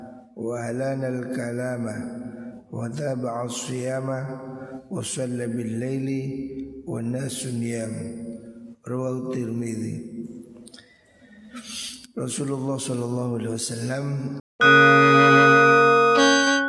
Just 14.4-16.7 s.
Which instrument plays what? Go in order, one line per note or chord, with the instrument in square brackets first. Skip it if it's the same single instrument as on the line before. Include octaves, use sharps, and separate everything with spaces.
[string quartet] C#3 [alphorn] A#3 [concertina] D#6 [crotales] F#6
[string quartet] C#4 G6